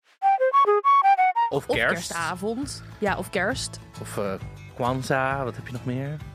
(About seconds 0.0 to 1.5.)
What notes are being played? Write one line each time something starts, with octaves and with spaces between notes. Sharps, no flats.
G5
C5
C#6
G#4
C#6
G5
F#5
A#5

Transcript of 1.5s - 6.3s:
Of kerst. kerstavond. Ja, of kerst. Of eh Kwanzaa, wat heb je nog meer?